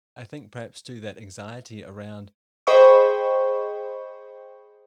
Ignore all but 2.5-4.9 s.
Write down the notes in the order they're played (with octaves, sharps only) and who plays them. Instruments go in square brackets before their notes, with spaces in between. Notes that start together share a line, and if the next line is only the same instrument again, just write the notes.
[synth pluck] G#4 C5 D#5 G5 B5 C#6